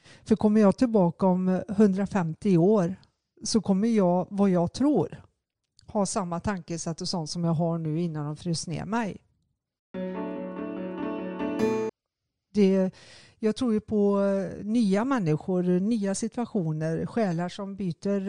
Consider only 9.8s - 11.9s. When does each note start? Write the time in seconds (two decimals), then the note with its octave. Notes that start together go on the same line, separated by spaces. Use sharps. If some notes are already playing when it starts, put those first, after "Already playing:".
9.94 F#3
10.15 A3 D4
10.36 F#3
10.56 A3 D4
10.76 F#3
10.98 D4
11.03 A3
11.18 F#3
11.39 A3 D4
11.59 B2 A3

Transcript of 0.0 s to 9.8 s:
För kommer jag tillbaka om 150 år så kommer jag, vad jag tror, ha samma tankesätt och sånt som jag har nu innan de frös ner mig.